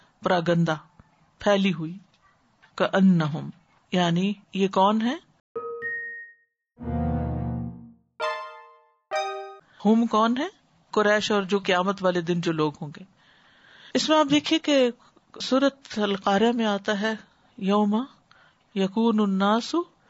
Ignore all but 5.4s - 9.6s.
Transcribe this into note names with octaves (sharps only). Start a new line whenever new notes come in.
A#4
A#6
D#2 B2 D#3 F3 A#3 B3
A#4 D#5 A5 C6
G4 D#5 G5 D#6